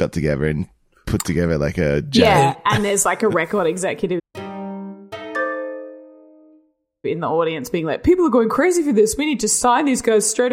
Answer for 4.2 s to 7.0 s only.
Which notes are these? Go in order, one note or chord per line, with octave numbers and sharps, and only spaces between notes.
G3 D#4
D#4 A4 E5
C5 D6 A6